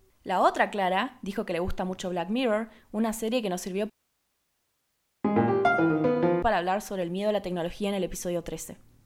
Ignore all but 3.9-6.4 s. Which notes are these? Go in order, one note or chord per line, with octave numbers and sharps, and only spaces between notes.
G#3
A#2
G4
F5
E3
D#3
B3
F3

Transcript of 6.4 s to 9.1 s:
para hablar sobre el miedo a la tecnología en el episodio 13.